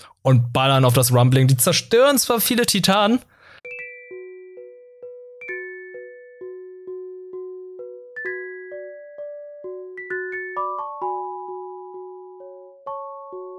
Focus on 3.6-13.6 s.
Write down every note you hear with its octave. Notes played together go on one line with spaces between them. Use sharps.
B4 D7
E7
B6 D7
F#4
B4
B4
D7
F#4 A6 C#7
B4
F#4
F#4
F#4
B4
A6
F#4 G#6 B6
D5
D5
F#4
B6
F#4 F#6 A6
A6 C#7
D5 B5 D6
A5 C#6
F#4 G#5 B5
F#4
F#4
C#5
C#5 A5 C#6
F#4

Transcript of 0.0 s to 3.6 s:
und ballern auf das Rumbling. Die zerstören zwar viele Titanen,